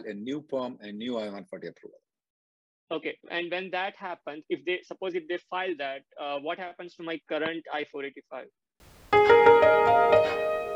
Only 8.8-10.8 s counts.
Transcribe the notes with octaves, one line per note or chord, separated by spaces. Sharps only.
G#4
A#4
A#4
D#5
F5
D#5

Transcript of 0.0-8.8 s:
a new perm and new I-140 approval. Okay, and when that happens, if they suppose if they file that, uh, what happens to my current I-485?